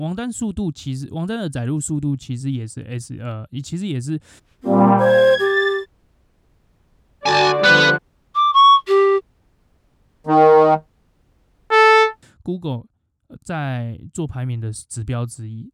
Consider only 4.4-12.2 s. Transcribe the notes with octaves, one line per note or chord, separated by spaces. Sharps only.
A#2 G3 C4
C5 G#6
G4 A6
D3 F#4 D5 G#5 A5
D3 F3 G3 B3 B4 F#6
D6
C#6
G4
D#3
A4